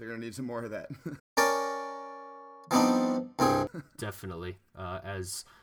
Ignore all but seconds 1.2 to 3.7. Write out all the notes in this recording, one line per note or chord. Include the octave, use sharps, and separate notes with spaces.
C#4 A#4 D5 G5 A5
F3 G3 B3 C4 D4 D#4
C2 G2 C4 G#4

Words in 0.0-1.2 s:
They're gonna need some more of that.